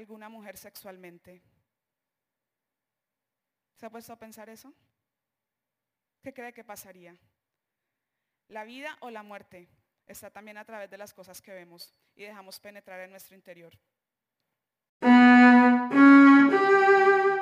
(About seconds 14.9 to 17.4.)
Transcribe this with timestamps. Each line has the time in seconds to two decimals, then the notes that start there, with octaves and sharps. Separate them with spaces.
15.04 B3
15.93 C#4
16.52 G4